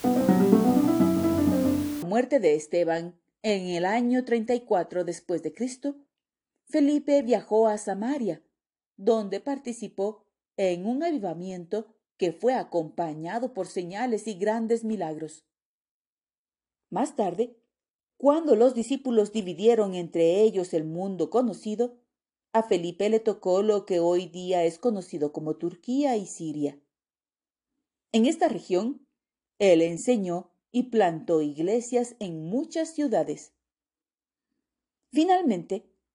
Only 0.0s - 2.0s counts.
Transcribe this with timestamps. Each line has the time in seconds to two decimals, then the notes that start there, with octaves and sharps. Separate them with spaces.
0.04 C2 B3
0.16 C2 C4
0.28 F#3
0.36 B2 G3
0.52 F#3 A3
0.64 C2 B3
0.76 D4
0.84 B2 E4
1.00 F#2 E4
1.16 F#1
1.23 E4
1.31 F#1
1.37 D4
1.47 F#2 C4
1.63 F#1 D4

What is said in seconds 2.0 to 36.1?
muerte de Esteban, en el año 34 después de Cristo, Felipe viajó a Samaria, donde participó en un avivamiento que fue acompañado por señales y grandes milagros. Más tarde, cuando los discípulos dividieron entre ellos el mundo conocido, a Felipe le tocó lo que hoy día es conocido como Turquía y Siria. En esta región, él enseñó y plantó iglesias en muchas ciudades. Finalmente,